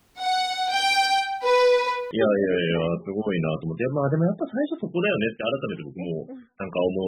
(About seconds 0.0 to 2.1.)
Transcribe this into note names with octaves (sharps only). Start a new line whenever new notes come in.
F#5
G5
B4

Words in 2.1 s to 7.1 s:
いやいやいや、すごいなと思って。まあでもやっぱ最初そこだよねって改めて僕もなんか思